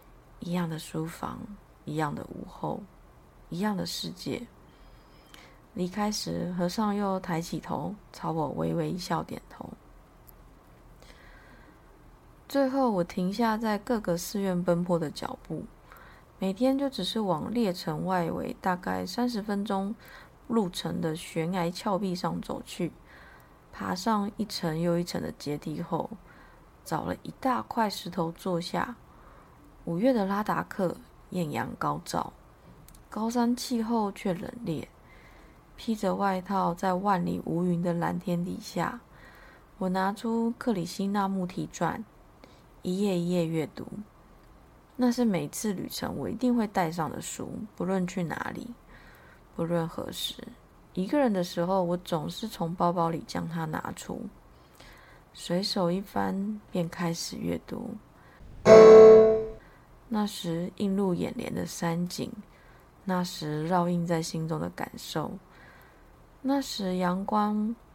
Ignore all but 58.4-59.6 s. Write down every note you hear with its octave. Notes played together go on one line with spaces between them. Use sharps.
B2 F#3 A3 C4 E4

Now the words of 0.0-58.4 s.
一样的书房，一样的午后，一样的世界。离开时，和尚又抬起头，朝我微微一笑，点头。最后，我停下在各个寺院奔波的脚步，每天就只是往列城外围大概三十分钟路程的悬崖峭壁上走去。爬上一层又一层的阶梯后，找了一大块石头坐下。五月的拉达克艳阳高照，高山气候却冷冽。披着外套，在万里无云的蓝天底下，我拿出克里希那穆提传，一页一页阅读。那是每次旅程我一定会带上的书，不论去哪里，不论何时。一个人的时候，我总是从包包里将它拿出，随手一翻，便开始阅读。